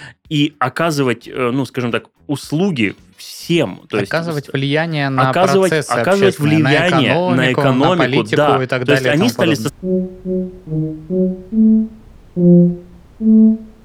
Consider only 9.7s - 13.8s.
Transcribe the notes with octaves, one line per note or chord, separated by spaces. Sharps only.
F#3
F#3
D#3
F#3
A3
F3
A3